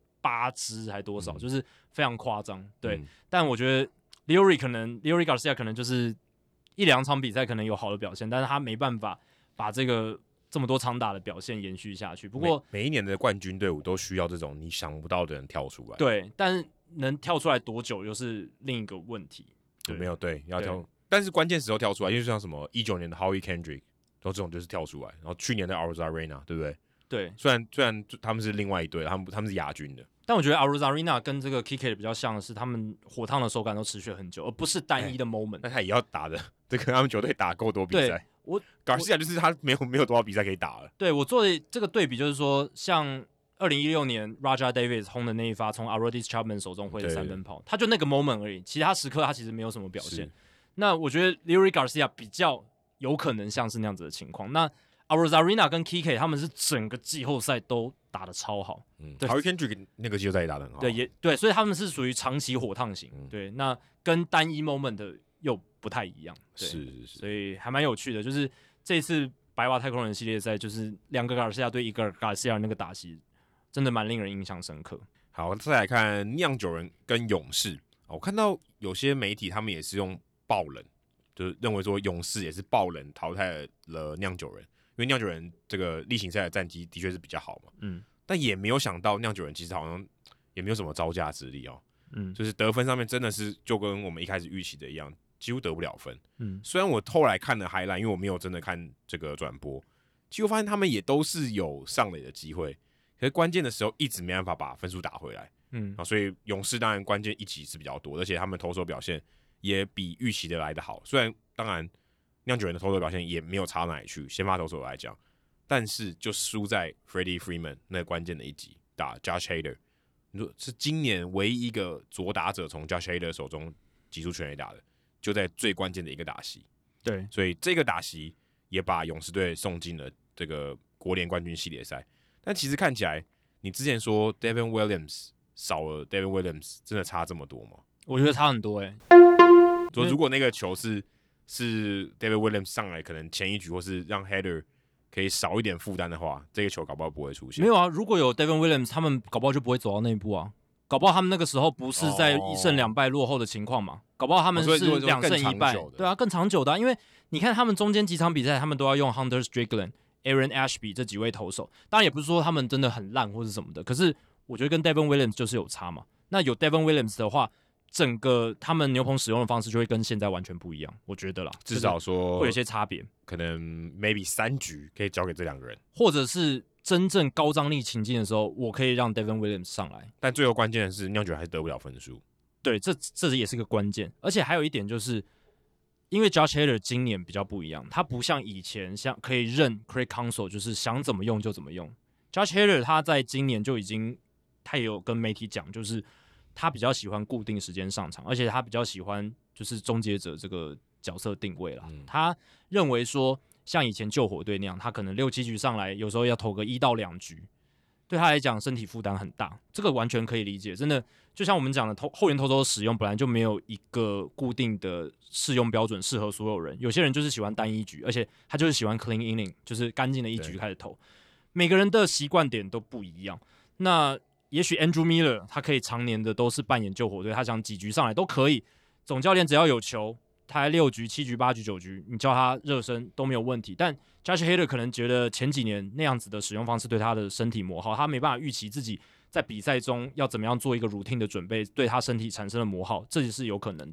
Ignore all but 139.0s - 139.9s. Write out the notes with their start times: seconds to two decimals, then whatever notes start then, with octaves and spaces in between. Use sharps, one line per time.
139.11 F4
139.39 F4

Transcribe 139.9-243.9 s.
说如果那个球是 是 David Williams 上来，可能前一局或是让 Header 可以少一点负担的话，这个球搞不好不会出现。没有啊，如果有 David Williams，他们搞不好就不会走到那一步啊。搞不好他们那个时候不是在一胜两败落后的情况嘛？哦、搞不好他们是两胜一败，对啊，更长久的、啊。因为 你看他们中间几场比赛，他们都要用 Hunter Strickland、Aaron Ashby 这几位投手。当然也不是说他们真的很烂或是什么的，可是 我觉得跟 Devin Williams 就是有差嘛。那有 Devin Williams 的话，整个他们牛棚使用的方式就会跟现在完全不一样。我觉得啦，至少说会有些差别。可能 maybe 三局可以交给这两个人，或者是。真正高张力情境的时候，我可以让 Devin Williams 上来，但最后关键的是酿酒还是得不了分数。对，这这也是个关键。而且还有一点就是，因为 Josh Hader 今年比较不一样，他不像以前像可以任 Craig Counsell，就是想怎么用就怎么用。Josh Hader 他在今年就已经，他也有跟媒体讲，就是他比较喜欢固定时间上场，而且他比较喜欢就是终结者这个角色定位了。嗯、他认为说。像以前救火队那样，他可能六七局上来，有时候要投个一到两局，对他来讲身体负担很大，这个完全可以理解。真的，就像我们讲的，投后援投手使用本来就没有一个固定的适用标准，适合所有人。有些人就是喜欢单一局，而且他就是喜欢 clean inning，就是干净的一局开始投。每个人的习惯点都不一样。那 也许 Andrew Miller 他可以常年的都是扮演救火队，他想几局上来都可以。总教练只要有球。他六局、七局、八局、九局，你叫他热身都没有问题。但 Josh Hader 可能觉得前几年那样子的使用方式对他的身体磨耗，他没办法预期自己 在比赛中要怎么样做一个 routine 的准备，对他身体产生了磨耗，这也是有可能的。